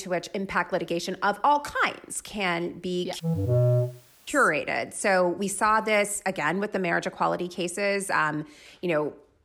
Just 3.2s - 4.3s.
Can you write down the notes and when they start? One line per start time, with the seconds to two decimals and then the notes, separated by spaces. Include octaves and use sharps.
3.23 E3
3.35 G2
3.47 B2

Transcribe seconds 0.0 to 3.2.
to which impact litigation of all kinds can be yes.